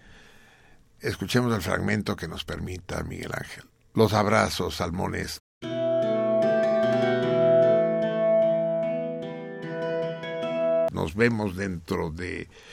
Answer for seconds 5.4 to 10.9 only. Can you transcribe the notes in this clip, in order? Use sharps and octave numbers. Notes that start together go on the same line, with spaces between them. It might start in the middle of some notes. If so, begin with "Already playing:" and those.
B2 E4
A3
A3 G4
G4
B2
G4
F#4
E3 E4
A3
A3
E3
B3
G3
E3 B4
B4
E3 B4
C#5
B3 E5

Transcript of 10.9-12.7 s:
nos vemos dentro de,